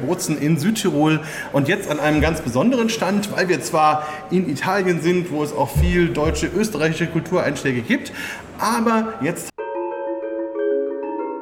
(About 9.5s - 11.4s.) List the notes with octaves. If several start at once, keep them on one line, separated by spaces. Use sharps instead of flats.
F#4 A4 C#5 A#5
F4 A5
A#4 C#5
E4
A4 C#5
E4
G#4 C#5
C#4
E4 A4
D#4 A#5
G4 B4 A#5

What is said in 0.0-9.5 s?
Bozen in Südtirol und jetzt an einem ganz besonderen Stand, weil wir zwar in Italien sind, wo es auch viel deutsche, österreichische Kultureinschläge gibt, aber jetzt